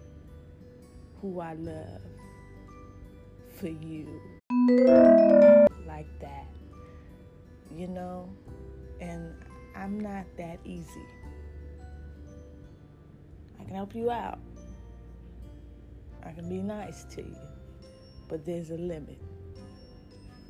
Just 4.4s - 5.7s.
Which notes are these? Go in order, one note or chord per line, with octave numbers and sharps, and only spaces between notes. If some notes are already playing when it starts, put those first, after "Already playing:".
B3
B3 B4
C5
E4 E5
D#5
G#3 E5
D#5
B3
D5
A3 D5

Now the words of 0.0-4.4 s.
who I love for you